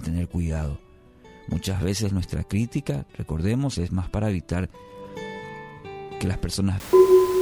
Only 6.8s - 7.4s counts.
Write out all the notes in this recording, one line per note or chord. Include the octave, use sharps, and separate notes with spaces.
F#4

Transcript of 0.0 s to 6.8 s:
tener cuidado. Muchas veces nuestra crítica, recordemos, es más para evitar que las personas